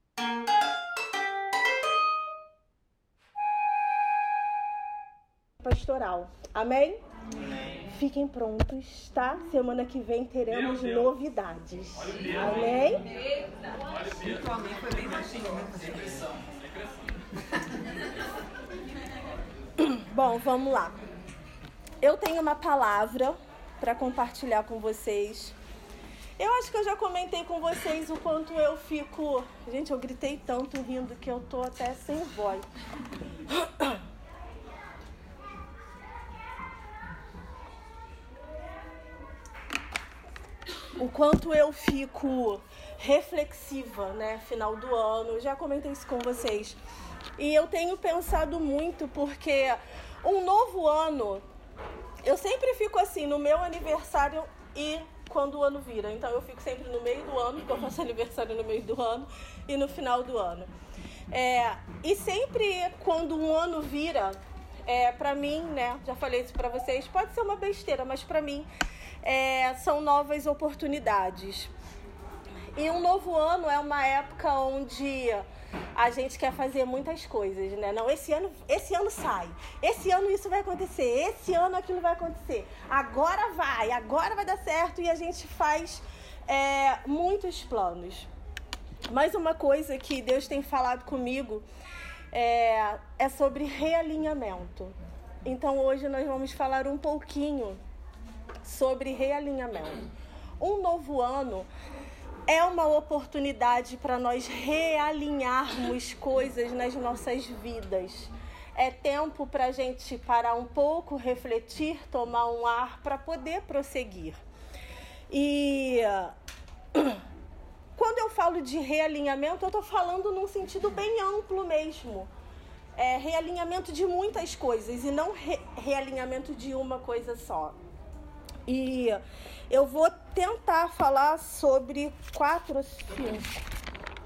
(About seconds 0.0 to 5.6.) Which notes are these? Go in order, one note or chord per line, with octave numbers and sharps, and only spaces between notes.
A#3
G#4
F5
E6
G4
B5
C5
D#5
G5 G#5